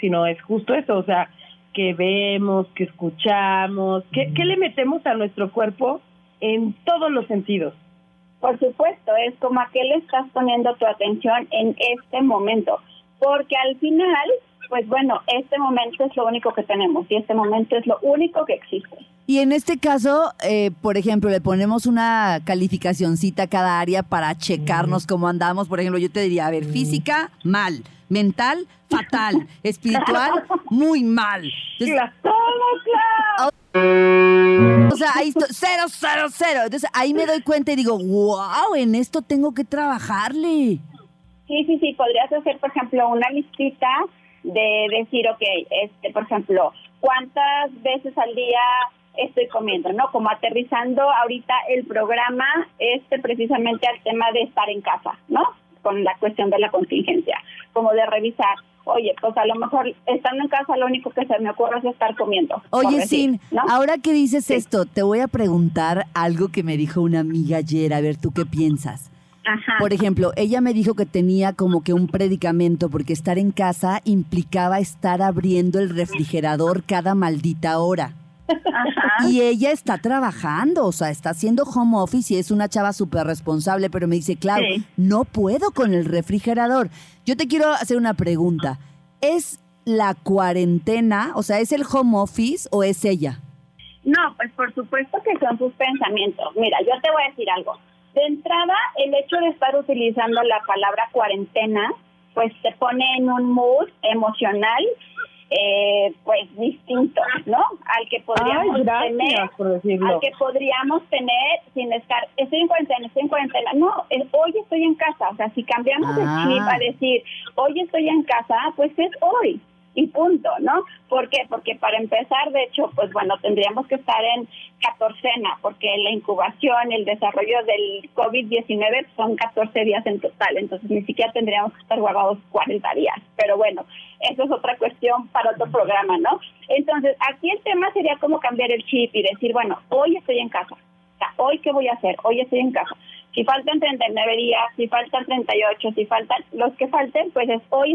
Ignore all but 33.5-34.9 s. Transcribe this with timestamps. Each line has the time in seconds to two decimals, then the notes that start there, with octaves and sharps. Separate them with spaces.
33.75 F#3
34.58 A#2 A#3